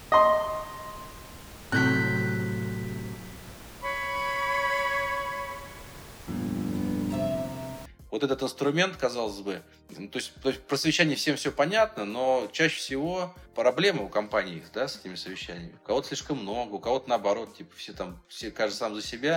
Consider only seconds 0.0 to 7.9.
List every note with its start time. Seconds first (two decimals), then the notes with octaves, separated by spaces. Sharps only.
0.12 D#5 C6
1.72 A2 C3 F#3 C4 F#6 G6 B6
3.81 C#5 B5 C#6
6.28 G1 F2 A#2
6.75 B3
7.10 C3 E5 A#5